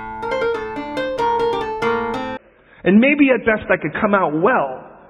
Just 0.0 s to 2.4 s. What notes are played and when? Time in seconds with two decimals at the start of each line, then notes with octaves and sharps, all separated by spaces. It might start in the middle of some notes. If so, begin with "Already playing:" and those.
Already playing: A2
0.22 A#4
0.31 C5
0.41 A#4
0.54 A2 A4
0.76 D4
0.97 C5
1.18 A2 A#4
1.39 A#4
1.53 G4
1.61 A4
1.82 A2 A#3
2.14 C4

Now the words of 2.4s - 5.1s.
and maybe at best I could come out well.